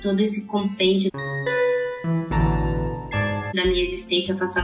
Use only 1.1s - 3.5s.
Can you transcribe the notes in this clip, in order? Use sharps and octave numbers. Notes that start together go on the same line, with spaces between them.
C#3 A#6
B4 A6 B6
E3
A1 B2 D3 E3 A5 A#5
G#2 D5 A5 G#6 C7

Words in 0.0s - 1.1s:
todo esse compêndio